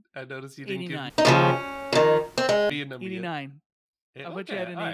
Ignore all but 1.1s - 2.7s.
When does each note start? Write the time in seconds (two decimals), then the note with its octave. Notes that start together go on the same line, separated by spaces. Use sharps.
1.18 D#4
1.25 D#2 C#3 F3 C#4
1.93 F2 D#3
2.38 C4
2.49 G#3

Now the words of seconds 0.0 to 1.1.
I noticed you didn't give 89.